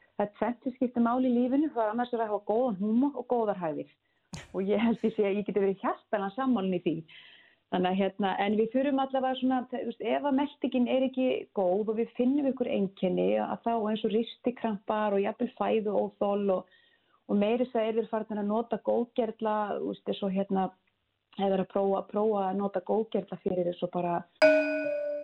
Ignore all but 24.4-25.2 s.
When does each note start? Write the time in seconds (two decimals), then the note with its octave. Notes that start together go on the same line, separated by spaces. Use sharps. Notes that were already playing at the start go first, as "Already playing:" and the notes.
24.42 D4 D#5 F#6 D#7
24.84 D5